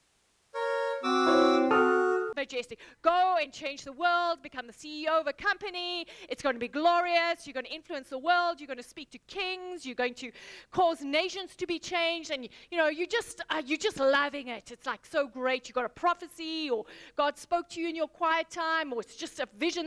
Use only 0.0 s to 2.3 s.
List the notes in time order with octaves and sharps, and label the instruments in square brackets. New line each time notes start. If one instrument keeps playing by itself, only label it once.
[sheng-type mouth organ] A#4 C#5
[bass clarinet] C4 [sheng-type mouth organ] F#4 D6 E6
[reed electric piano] E4 C5 C#5
[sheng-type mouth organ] F#4 [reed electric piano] A4 D#6 F6